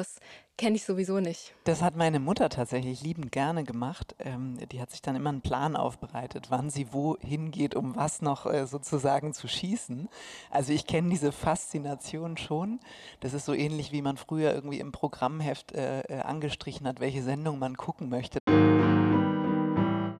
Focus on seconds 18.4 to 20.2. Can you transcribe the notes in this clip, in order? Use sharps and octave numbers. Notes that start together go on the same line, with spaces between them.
G#2 D#3 F#3 A#3
G#2 D#3 F#3 A#3
D#3 G3 B3
D#3 G3 B3
A2 E3 G3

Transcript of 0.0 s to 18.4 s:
das kenne ich sowieso nicht. Das hat meine Mutter tatsächlich liebend gerne gemacht. Ähm, die hat sich dann immer einen Plan aufbereitet, wann sie wo hingeht, um was noch äh, sozusagen zu schießen. Also ich kenne diese Faszination schon. Das ist so ähnlich, wie man früher irgendwie im Programmheft äh, äh, angestrichen hat, welche Sendung man gucken möchte.